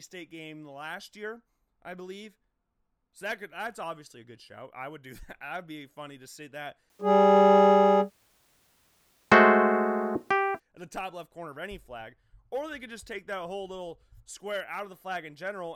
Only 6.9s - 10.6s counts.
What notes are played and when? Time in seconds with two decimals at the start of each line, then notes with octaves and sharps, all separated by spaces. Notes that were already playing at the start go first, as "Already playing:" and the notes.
7.02 G3 G#4
9.32 G#3 A3 F#4 C5
10.31 G4